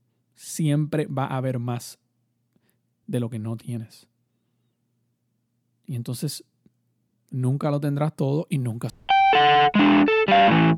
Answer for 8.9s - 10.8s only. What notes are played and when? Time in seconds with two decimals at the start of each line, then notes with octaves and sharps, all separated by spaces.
9.10 G5
9.33 A4 F#5
9.75 G#3 D4
10.08 A4
10.28 G3 F5
10.47 A2 E3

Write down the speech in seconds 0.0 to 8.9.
siempre va a haber más de lo que no tienes. Y entonces nunca lo tendrás todo y nunca